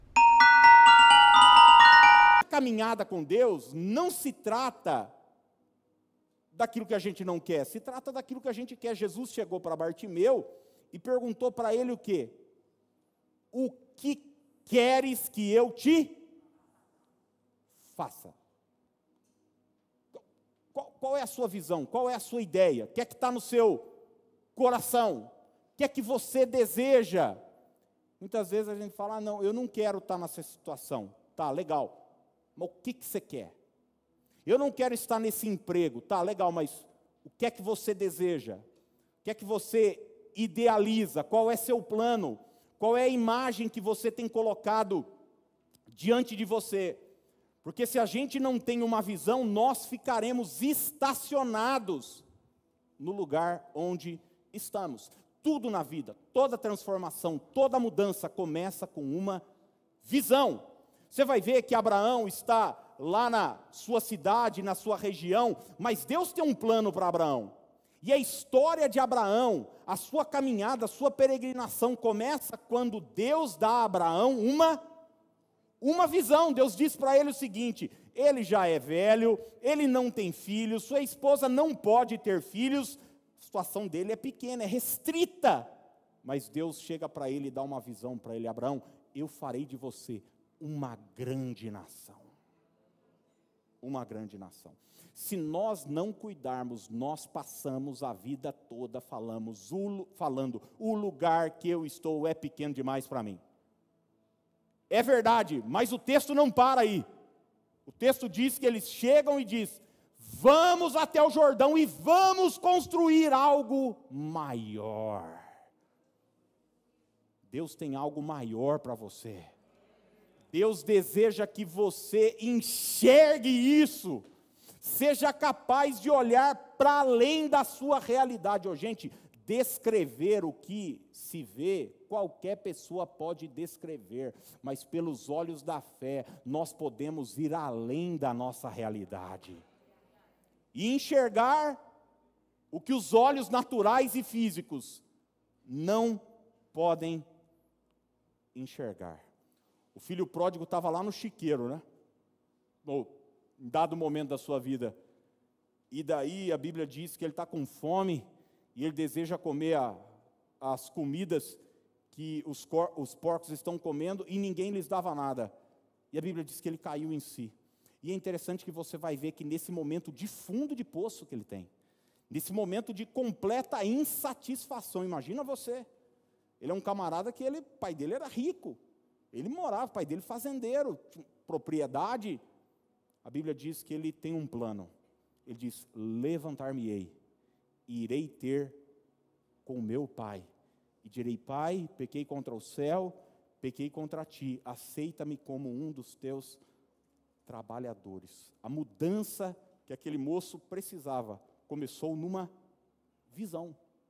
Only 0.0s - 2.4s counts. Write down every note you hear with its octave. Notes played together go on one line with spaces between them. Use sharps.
A#5 D#7
D6 F#6 B6
A#5 B6
D6 F6 F7
F7
G#5 F#7
B5 D#6
F#7
A#5 F#7
F7
D6 A#6
F#6
A#6
G#5 D7